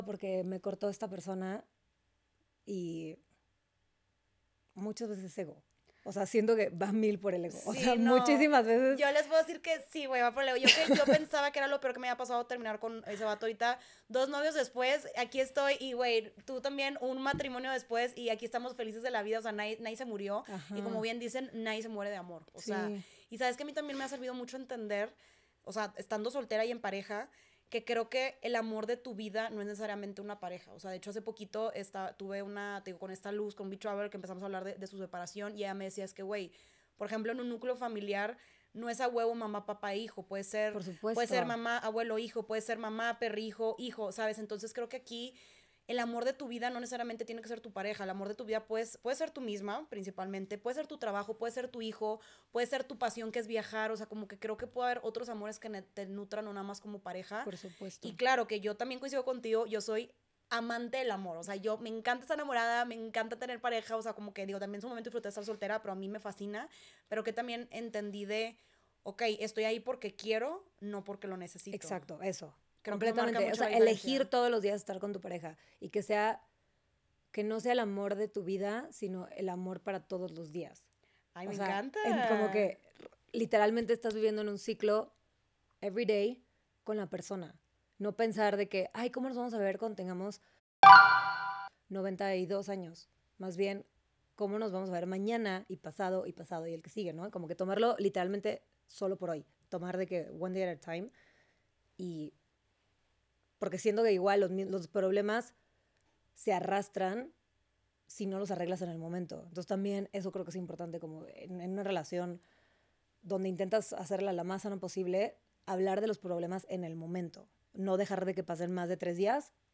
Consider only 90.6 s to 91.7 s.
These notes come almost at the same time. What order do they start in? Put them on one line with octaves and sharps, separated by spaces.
G5 D6 B5 F#6 F6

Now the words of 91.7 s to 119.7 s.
92 años? Más bien, ¿cómo nos vamos a ver mañana y pasado y pasado y el que sigue, ¿no? Como que tomarlo literalmente solo por hoy. Tomar de que one day at a time. Y. Porque siendo que igual los, los problemas se arrastran si no los arreglas en el momento. Entonces también eso creo que es importante como en, en una relación donde intentas hacerla la más sana posible, hablar de los problemas en el momento no dejar de que pasen más de tres días